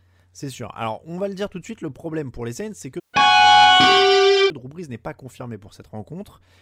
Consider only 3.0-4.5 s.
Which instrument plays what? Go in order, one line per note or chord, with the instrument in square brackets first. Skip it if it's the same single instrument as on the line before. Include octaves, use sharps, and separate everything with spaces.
[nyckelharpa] F#5 [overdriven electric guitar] G#5 [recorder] C#6
[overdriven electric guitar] G4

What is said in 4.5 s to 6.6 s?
Drew Brees n'est pas confirmé pour cette rencontre.